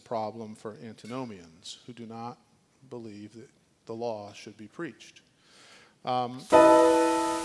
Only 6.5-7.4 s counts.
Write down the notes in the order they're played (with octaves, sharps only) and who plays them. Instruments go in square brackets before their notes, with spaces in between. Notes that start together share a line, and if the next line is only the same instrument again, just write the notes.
[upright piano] E4 B4 D#5 A5